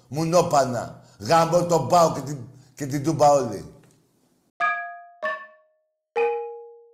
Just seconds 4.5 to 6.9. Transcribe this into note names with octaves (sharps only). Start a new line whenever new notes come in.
F5 D#6 G#6 D7
D#5 C#6 A6
A#4 G#5 D#7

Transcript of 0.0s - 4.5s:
Μουνόπανα. Γάμπο τον Πάο και την, και την Τούμπα όλη.